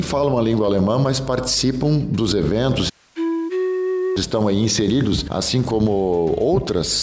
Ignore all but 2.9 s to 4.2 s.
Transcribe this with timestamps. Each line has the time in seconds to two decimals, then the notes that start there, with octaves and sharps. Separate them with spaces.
3.16 E4
3.50 F#4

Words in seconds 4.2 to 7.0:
estão aí inseridos, assim como outras